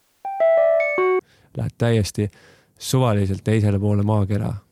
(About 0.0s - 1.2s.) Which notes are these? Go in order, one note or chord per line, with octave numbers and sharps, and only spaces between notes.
G5
E5
D5
C#7
F#4